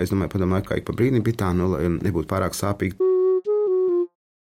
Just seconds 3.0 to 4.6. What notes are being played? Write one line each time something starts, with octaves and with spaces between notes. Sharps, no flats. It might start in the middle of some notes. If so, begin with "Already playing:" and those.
Already playing: F#4
G#4
F#4
F4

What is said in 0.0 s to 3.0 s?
es domāju, padomāju, ka ik pa brīdim bija tā, nu, lai nebūtu pārāk sāpīgi